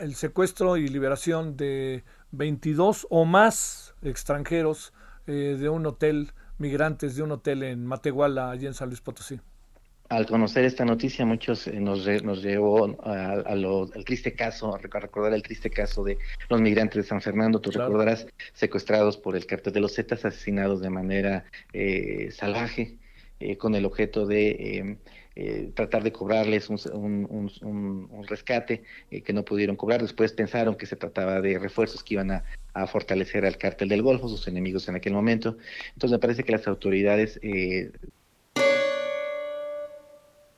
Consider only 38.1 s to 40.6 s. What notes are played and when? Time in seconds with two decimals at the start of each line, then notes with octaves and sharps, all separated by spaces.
38.56 D4 C#5